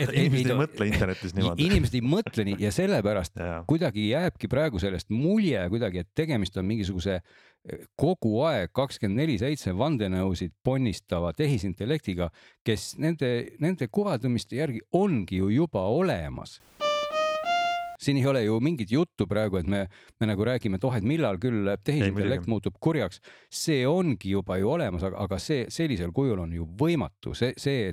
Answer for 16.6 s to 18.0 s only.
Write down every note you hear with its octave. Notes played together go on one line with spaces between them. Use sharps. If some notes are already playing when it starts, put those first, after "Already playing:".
D5
D#5
F5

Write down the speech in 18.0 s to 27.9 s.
siin ei ole ju mingit juttu praegu, et me, me nagu räägime, et oh, et millal küll tehisintellekt muutub kurjaks. see ongi juba ju olemas, aga, aga see sellisel kujul on ju võimatu, see, see,